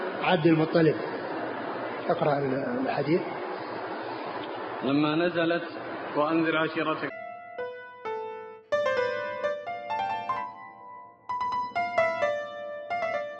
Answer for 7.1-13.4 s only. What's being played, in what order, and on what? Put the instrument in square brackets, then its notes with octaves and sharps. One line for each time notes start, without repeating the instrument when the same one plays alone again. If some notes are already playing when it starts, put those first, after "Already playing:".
Already playing: [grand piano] E5 F5
B4
A4
D5
C5
B4
D5
F5
A5
G5
A5
C6
B5
B5
B5
B5
F5
E5
D5
F5
E5
D5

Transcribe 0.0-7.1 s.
عبد المطلب. اقرأ الحديث. لما نزلت وأنذر عشيرتك